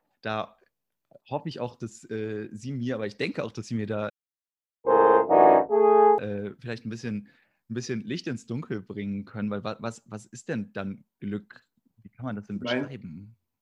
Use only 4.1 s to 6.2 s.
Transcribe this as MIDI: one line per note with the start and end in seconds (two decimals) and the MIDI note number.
4.87 5.19 37
4.87 5.19 45
4.87 5.19 68
4.87 5.19 70
4.87 5.19 72
5.29 5.57 33
5.29 5.57 42
5.29 5.57 52
5.29 5.57 62
5.29 5.57 63
5.29 5.57 66
5.71 6.13 57
5.71 6.13 68